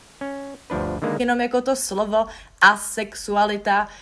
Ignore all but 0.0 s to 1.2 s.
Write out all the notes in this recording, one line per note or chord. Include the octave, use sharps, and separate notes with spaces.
C#4
G1 D2 F3 D4 B4
D3 D#3 G#3 A#3 B4